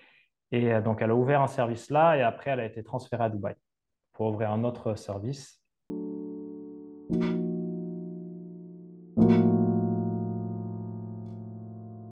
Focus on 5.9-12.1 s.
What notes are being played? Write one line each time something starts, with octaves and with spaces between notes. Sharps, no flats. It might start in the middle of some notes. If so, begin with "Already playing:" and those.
Already playing: F#3 A3 D4
F3 A#3 D#4 F#4
A2 F3 A#3 D#4 F#4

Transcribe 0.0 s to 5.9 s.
Et euh, donc, elle a ouvert un service là et après, elle a été transférée à Dubaï pour ouvrir un autre service.